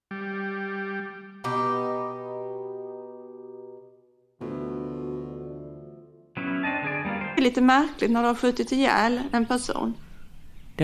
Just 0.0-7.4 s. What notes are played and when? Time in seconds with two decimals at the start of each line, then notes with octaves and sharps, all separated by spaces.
0.11 G3
1.44 B2 D#4 G4
4.41 D2 B2 D3 E3 F3 A3
6.37 F#3 B3 C#4 E4
6.63 C4 D4 D#5 A5
6.82 D3 G#4 D5
7.05 G3 A#3 B3 F4
7.21 C5 G5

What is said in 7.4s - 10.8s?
är lite märkligt när du har skjutit ihjäl en person. Det